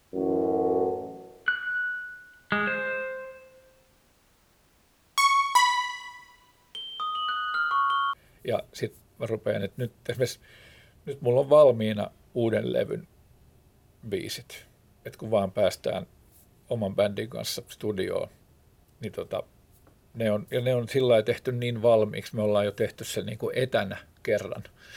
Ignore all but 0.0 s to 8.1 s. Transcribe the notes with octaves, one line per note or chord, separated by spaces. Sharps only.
A1 F#2 A2 F#4
F#6
G#3
C5
C#6
B5
G7
D#6
F#7
F#6
F6
C#6
G7